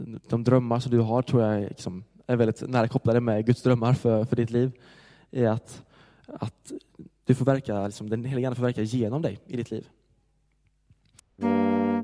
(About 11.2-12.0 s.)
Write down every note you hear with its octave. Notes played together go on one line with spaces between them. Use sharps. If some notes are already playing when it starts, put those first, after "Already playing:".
G2 A#3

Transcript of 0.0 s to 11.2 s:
de drömmar som du har tror jag liksom, är väldigt nära kopplade med Guds drömmar för, för ditt liv. Är att, att du får verka, liksom, den helige Ande får verka genom dig i ditt liv.